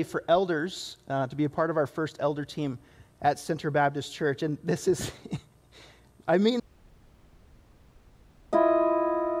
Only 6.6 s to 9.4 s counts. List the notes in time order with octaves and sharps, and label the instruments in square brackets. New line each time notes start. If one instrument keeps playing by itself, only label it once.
[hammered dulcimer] E4 F4 D#5